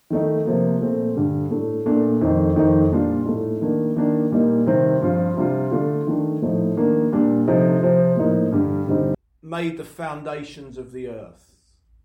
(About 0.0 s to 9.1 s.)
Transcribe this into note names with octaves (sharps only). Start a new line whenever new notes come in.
D#3 A3 D#4
C3 F3 A#3
A#2 A3 C4
G2 D3 G3
A2 A3 D4
A#2 A3 D4
F2 D#3 A3 D#4
F2 D#3 A3 C4 D#4
A#2 G3 D4 F4
A2 A3 D#4
D#3 A#3 D4
D#3 A#3 D4
A#2 G3 A#3 D#4
C3 D#3 G3 C4
G2 F3 C4 F4
C3 G3 D4 F4
D3 A3 D4 F4
D#3 A3 D4
A2 F3 A3 D#4
D#3 A#3 D4
A#2 G3 D4
C3 F3 A3 D#4
C3 F3 C4 F4
A2 F3 A#3 D#4
G2 D3 G3
G2 D3 G3 C4 D#4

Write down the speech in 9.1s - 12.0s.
made the foundations of the earth?